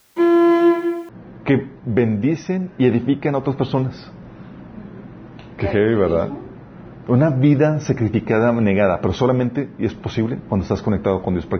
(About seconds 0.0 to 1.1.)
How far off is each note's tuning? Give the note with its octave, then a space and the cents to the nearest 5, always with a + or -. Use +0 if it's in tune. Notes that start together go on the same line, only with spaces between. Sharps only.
F4 -45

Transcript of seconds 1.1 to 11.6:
que bendicen y edifican a otras personas. Que heavy, ¿verdad? Una vida sacrificada, negada, pero solamente, y es posible, cuando estás conectado con Dios para